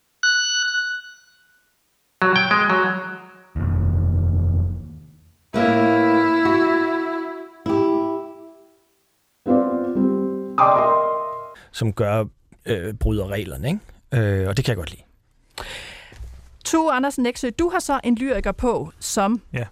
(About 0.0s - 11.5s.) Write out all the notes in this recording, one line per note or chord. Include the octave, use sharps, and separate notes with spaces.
F#6
F#3
G5
G#3
F#3
F1 D#2
A2 A#3 E4 B4
F#4
E4 G4
B3 C4 F4 C5 D5
G3 C4
D5 D#5 G5 C6 D6 D#6
A#4 D#5 E5 C6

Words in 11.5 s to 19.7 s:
som gør øh, bryder reglerne, ikke? Øh, og det kan jeg godt lide. Tu Andersen Nexø, du har så en lyriker på, som ja.